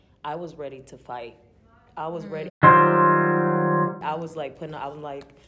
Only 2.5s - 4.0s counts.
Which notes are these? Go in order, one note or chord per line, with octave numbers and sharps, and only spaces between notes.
D#3 F#3 G3 F4 C5